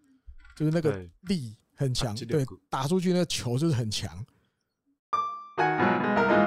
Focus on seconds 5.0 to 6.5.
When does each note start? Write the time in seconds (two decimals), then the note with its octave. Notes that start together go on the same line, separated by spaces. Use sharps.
5.13 D6
5.58 D#3 F#4 F#5 G#5
5.78 G#2 B2 F3 F#3
6.00 B2 G#3
6.16 C2 A#4
6.29 G#2 E3 G#3 A#3 D#4 F4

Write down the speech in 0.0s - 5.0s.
就是那个力很强，对，打出去那个球就是很强。